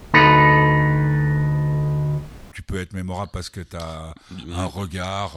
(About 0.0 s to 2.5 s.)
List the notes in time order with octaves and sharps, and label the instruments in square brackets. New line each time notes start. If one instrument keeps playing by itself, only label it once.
[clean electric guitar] D2 D#4 A4 B4